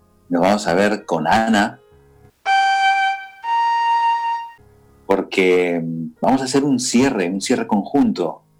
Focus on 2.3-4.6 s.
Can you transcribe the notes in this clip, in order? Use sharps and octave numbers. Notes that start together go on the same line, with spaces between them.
G5
A#5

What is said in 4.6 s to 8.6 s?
porque mm, vamos a hacer un cierre, un cierre conjunto